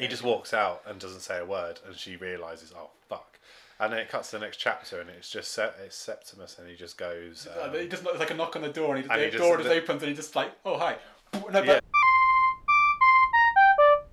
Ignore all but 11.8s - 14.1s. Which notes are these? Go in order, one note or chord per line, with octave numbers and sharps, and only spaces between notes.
D6
C6
D6
C6
A#5
G5
D5